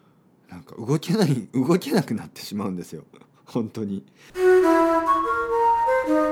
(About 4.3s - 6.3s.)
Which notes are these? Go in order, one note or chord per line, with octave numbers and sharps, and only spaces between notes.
F#4
E4
C#6
A#4
A#5
C5
D#4